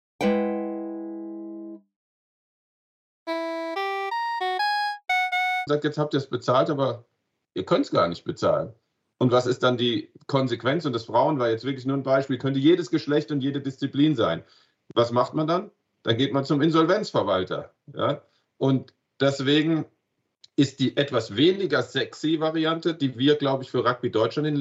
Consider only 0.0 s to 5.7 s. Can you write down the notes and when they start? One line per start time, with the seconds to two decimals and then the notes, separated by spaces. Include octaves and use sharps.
0.21 G#3 E4 B4 F#5 G5
3.27 E4
3.76 G4
4.11 A#5
4.41 F#4
4.59 G#5
5.10 F#5
5.32 F#5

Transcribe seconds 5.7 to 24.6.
sagt, jetzt habt ihr es bezahlt, aber ihr könnt es gar nicht bezahlen. Und was ist dann die Konsequenz? Und das Frauen war jetzt wirklich nur ein Beispiel, könnte jedes Geschlecht und jede Disziplin sein. Was macht man dann? Dann geht man zum Insolvenzverwalter. Ja? Und deswegen ist die etwas weniger sexy Variante, die wir, glaube ich, für Rugby Deutschland in den